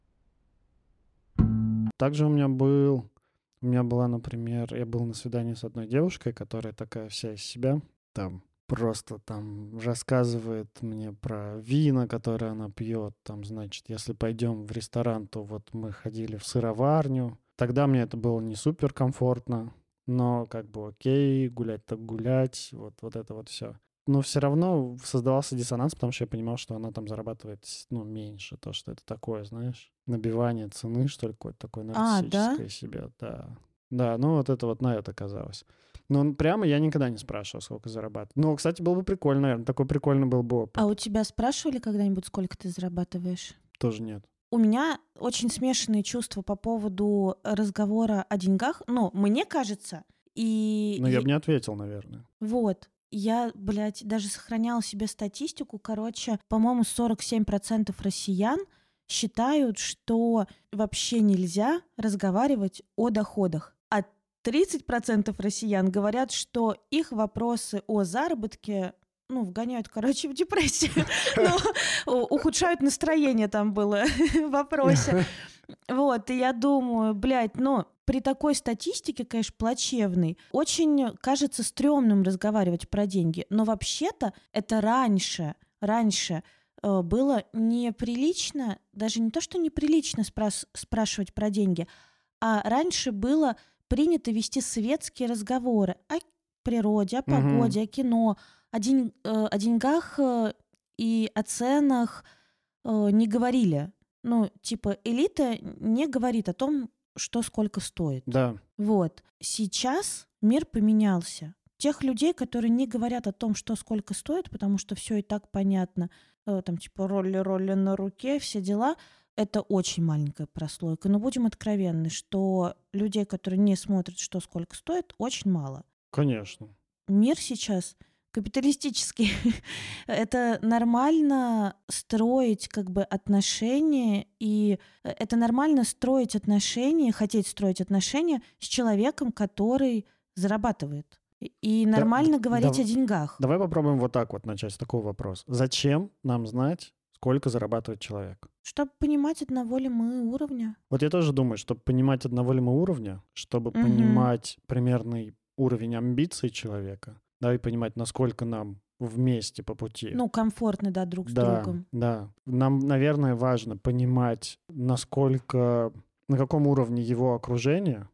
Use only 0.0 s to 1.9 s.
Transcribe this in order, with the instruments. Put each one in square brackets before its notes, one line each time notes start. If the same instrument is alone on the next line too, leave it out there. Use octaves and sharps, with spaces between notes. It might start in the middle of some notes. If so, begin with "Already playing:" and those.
[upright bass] A2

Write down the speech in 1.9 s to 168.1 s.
Также у меня был У меня была, например, я был на свидании с одной девушкой, которая такая вся из себя, там просто там рассказывает мне про вина, которые она пьет. Там, значит, если пойдем в ресторан, то вот мы ходили в сыроварню. Тогда мне это было не супер комфортно, но как бы окей, гулять так гулять, вот, вот это вот все. Но все равно создавался диссонанс, потому что я понимал, что она там зарабатывает, ну, меньше. То, что это такое, знаешь, набивание цены, что ли, какое-то такое нарциссическое А, да? себе, да. Да, ну вот это вот на это казалось. Но прямо я никогда не спрашивал, сколько зарабатывать. Ну, кстати, было бы прикольно, наверное. Такой прикольный был бы опыт. А у тебя спрашивали когда-нибудь, сколько ты зарабатываешь? Тоже нет. У меня очень смешанные чувства по поводу разговора о деньгах. Ну, мне кажется, и... Но Ну, я бы не ответил, наверное. Вот. Я, блядь, даже сохраняла себе статистику. Короче, по-моему, 47% россиян считают, что вообще нельзя разговаривать о доходах. А 30% россиян говорят, что их вопросы о заработке ну, вгоняют, короче, в депрессию. Ну, ухудшают настроение там было в вопросе. Вот, и я думаю, блядь, ну, при такой статистике, конечно, плачевной, очень кажется стрёмным разговаривать про деньги. Но вообще-то это раньше, раньше э, было неприлично, даже не то, что неприлично спрас- спрашивать про деньги, а раньше было принято вести светские разговоры о природе, о погоде, о кино, о, день- э, о деньгах э, и о ценах э, не говорили. Ну, типа, элита не говорит о том, что сколько стоит. Да. Вот. Сейчас мир поменялся. Тех людей, которые не говорят о том, что сколько стоит, потому что все и так понятно, там типа роли-роли на руке, все дела, это очень маленькая прослойка. Но будем откровенны, что людей, которые не смотрят, что сколько стоит, очень мало. Конечно. Мир сейчас капиталистический. это нормально строить как бы отношения, и это нормально строить отношения, хотеть строить отношения с человеком, который зарабатывает. И Да, нормально говорить да. о деньгах. Давай попробуем вот так вот начать с такого вопроса. Зачем нам знать, сколько зарабатывает человек? Чтобы понимать, одного ли мы уровня. Вот я тоже думаю, чтобы понимать одного ли мы уровня, чтобы Мгм. понимать примерный уровень амбиций человека, да, и понимать, насколько нам вместе по пути. Ну, комфортно, да, друг с да, другом. да. Нам, наверное, важно понимать, насколько, на каком уровне его окружение.